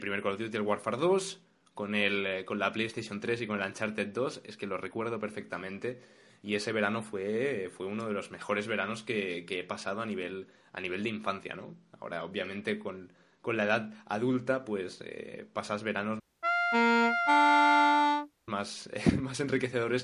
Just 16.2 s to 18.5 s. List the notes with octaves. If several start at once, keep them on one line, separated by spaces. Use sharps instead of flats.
F5
A#3
D4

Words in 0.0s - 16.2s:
primer Call of Duty el Warfare 2, con, el, eh, con la PlayStation 3 y con el Uncharted 2 es que lo recuerdo perfectamente y ese verano fue, fue uno de los mejores veranos que, he pasado a nivel, a nivel de infancia, ¿no? Ahora, obviamente, con, la edad adulta, pues eh, pasas veranos